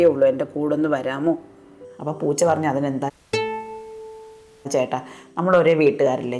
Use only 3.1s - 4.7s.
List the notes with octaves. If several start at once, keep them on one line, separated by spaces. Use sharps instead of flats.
A4